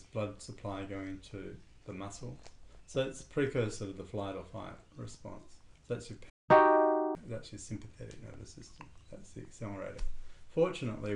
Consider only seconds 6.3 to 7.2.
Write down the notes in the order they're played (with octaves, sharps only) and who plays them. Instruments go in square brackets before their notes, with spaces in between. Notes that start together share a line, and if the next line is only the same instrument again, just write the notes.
[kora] D#4 F#4 G4